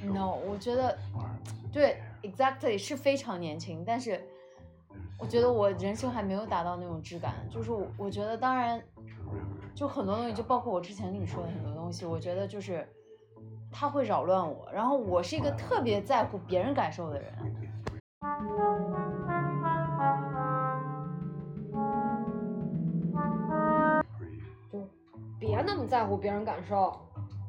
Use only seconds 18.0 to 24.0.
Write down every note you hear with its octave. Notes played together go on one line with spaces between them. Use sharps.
G3 D4
G#3
G3
F#3 G#4
F3
D#3 F#4
C#3
C#3
D3 F4
D3
C#3 E4
D3
C#3
C#4
D3 C4
F3
G3
G3
G#3
A3 C#4
A#3
G#3
F#3
D#3
E3
F3
F#3
G3 D4
A3
G#3
A3 D#4
A#3
C#4
C4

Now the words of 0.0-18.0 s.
，no，我觉得 对，exactly 是非常年轻，但是 我觉得我人生还没有达到那种质感，就是我我觉得当然就很多东西，就包括我之前跟你说的很多东西，我觉得就是它会扰乱我，然后我是一个特别在乎别人感受的人，